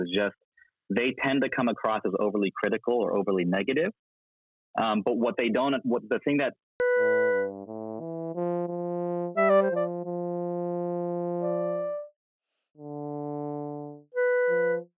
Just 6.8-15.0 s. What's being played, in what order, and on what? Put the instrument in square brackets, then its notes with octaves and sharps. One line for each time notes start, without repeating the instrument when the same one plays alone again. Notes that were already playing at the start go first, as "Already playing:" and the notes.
Already playing: [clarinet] B4
[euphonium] A2
G2
A2
E3
F3
F3
[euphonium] G3 [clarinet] E5
[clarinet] D5
C5
[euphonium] F3 [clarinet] D5
[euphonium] F3
[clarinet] D5
[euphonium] D3
[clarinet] B4
[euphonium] F3